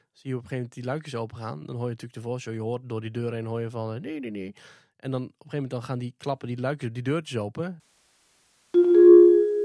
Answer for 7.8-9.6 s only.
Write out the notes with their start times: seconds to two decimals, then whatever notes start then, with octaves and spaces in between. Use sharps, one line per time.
8.74 F4
8.84 F4
8.95 G#4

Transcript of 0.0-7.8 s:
Zie je op een gegeven moment die luikjes open gaan. Dan hoor je natuurlijk de voorshow. Je hoort door die deur heen hoor je van eh, nee, nee, nee. En dan op een gegeven moment dan gaan die klappen, die luikjes, die deurtjes open.